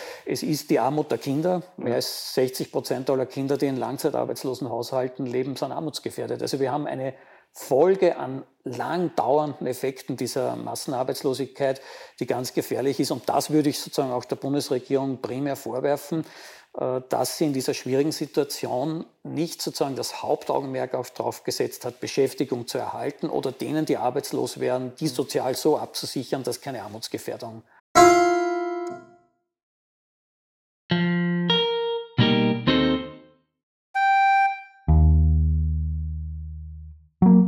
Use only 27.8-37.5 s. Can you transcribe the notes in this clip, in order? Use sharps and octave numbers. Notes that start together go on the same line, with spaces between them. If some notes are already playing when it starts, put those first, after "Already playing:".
E4 F4
F3
A#4
B2 G3 A#3 D#4 G4 A#4
D#2 C4 D#4 F#4 A4 C5
G5
D#2
F#3 A#3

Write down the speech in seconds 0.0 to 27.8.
Es ist die Armut der Kinder. Mehr als 60 Prozent aller Kinder, die in langzeitarbeitslosen Haushalten leben, sind armutsgefährdet. Also wir haben eine Folge an lang dauernden Effekten dieser Massenarbeitslosigkeit, die ganz gefährlich ist. Und das würde ich sozusagen auch der Bundesregierung primär vorwerfen dass sie in dieser schwierigen Situation nicht sozusagen das Hauptaugenmerk darauf gesetzt hat, Beschäftigung zu erhalten oder denen, die arbeitslos wären, die sozial so abzusichern, dass keine Armutsgefährdung